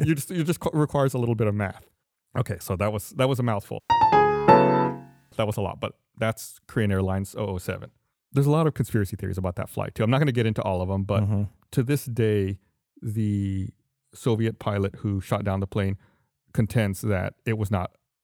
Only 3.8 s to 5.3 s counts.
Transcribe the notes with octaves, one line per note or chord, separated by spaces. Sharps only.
A#5
A5
D2 G#4 G#5
C#3 F#3 B3 E4 A4 A5